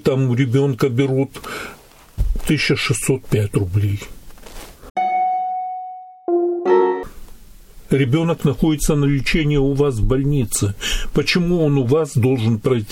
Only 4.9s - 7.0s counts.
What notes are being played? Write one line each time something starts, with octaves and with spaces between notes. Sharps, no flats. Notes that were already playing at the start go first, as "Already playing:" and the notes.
F#5
F4
C#4 F#4 A4 A#4